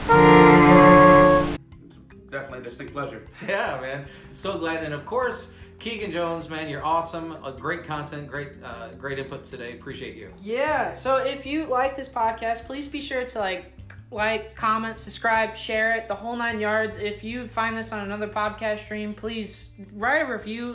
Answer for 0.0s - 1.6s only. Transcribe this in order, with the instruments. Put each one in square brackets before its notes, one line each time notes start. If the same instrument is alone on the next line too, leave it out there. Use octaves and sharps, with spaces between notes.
[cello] D3 F3 [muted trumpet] A#4
[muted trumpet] C#5